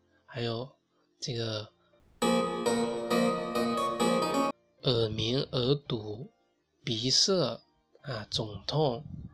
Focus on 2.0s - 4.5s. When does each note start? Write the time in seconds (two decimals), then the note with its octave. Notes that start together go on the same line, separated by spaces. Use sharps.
2.22 F3 A#3 G#4
2.66 A#2 A#4
3.11 F3 A#3 D#5
3.55 A#2 D#5
3.78 C#5
4.00 F3 A#3 G#4
4.22 D#4
4.34 C#4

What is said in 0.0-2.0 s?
还有这个